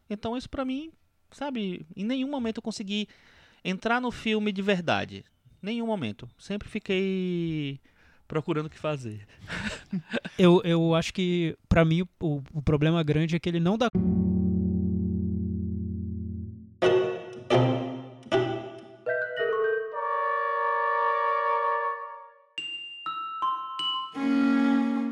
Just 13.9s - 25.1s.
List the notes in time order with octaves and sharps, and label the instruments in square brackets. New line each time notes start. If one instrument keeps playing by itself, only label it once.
[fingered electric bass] F2 A2 F#3
[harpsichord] F3 D#4 F#4 A#4 A5
C4 D#4 F4 G4 A4 D5
D4 E4 G4
[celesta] B4 D#5 E5 G6 B6
F#6
G#4 A#4 E5 F#6 A#6 F#7
A4 A#4 C#6
A4 G6
[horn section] A#4 C#5 D5
[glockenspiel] F7
E6
C6
F#7
[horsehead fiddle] A#3 C#4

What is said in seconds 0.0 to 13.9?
Então isso para mim, sabe, em nenhum momento eu consegui entrar no filme de verdade. Nenhum momento. Sempre fiquei procurando o que fazer. eu, eu acho que, para mim, o, o, problema grande é que ele não dá